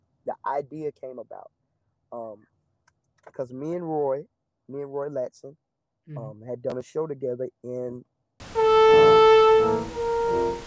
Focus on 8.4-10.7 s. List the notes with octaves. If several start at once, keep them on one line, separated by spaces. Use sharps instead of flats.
A4
A1 G2 D3
A2 E3 A#3
A#4
F2 C3 G3